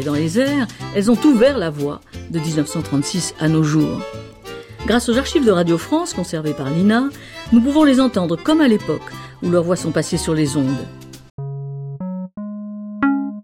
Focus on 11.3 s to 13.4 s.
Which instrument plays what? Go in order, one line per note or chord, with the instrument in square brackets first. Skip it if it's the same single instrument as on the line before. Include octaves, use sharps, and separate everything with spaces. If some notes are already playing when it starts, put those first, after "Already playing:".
[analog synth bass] C#3
F#3
G#3
[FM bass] C#4